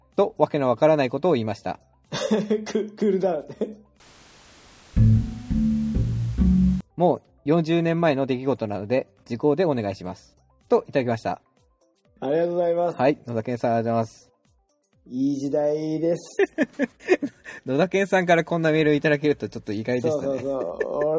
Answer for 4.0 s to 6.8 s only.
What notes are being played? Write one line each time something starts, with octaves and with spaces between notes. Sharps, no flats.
D2 A2
B3
D2
A#1
C#2 F#3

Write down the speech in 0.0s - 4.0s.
とわけのわからないことを言いました。ククールダウン。